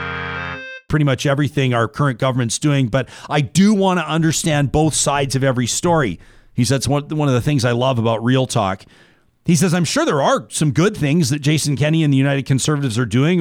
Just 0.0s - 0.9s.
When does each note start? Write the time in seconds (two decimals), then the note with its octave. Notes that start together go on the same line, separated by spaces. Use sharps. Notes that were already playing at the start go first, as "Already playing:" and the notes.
Already playing: F2 C#3 F3 A#4
0.35 C5